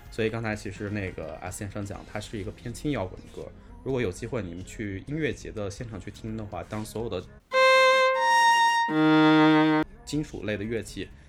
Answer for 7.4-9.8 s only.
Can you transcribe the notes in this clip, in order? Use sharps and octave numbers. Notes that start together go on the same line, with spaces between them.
C5
A#5
D#3